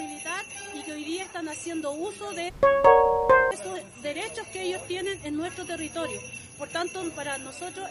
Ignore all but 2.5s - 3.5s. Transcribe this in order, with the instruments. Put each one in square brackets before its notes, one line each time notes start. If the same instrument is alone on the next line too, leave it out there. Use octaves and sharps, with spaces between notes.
[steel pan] C#5
[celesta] A#4 D5 F#5 A#5 [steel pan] C#5
[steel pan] C5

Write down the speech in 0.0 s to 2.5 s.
militar y que hoy día están haciendo uso de